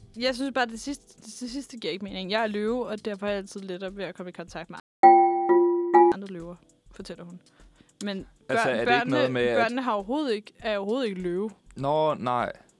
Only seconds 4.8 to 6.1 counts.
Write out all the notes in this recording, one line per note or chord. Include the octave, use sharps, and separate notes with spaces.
F4 G5
F4
F4 G#5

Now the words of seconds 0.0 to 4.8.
Jeg synes bare, det sidste, det sidste giver ikke mening. Jeg er løve, og derfor er jeg altid lettere ved at komme i kontakt med